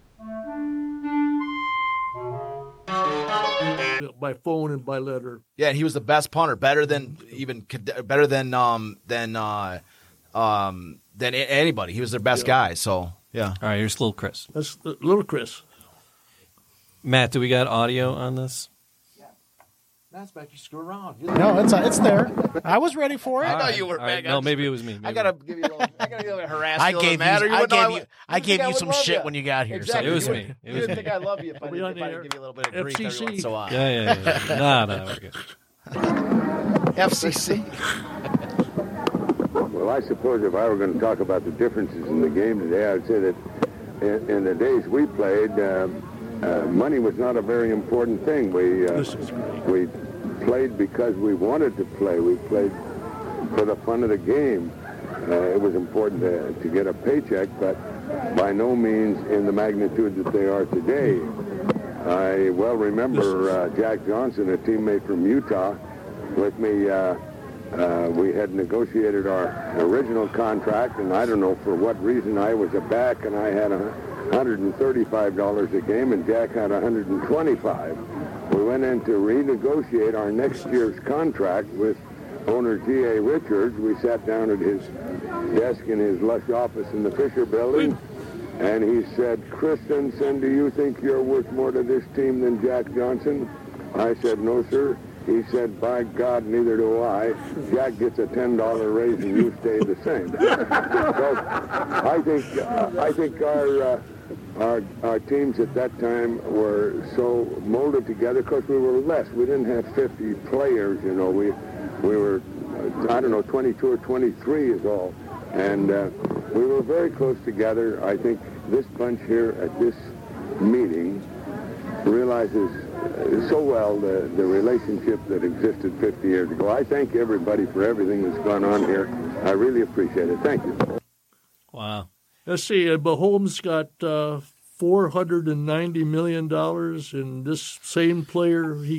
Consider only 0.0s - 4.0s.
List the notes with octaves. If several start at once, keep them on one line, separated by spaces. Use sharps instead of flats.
A3
D4
D4
C6
B2
C#3
F#3
D3
G#3
C#5
D#3
C3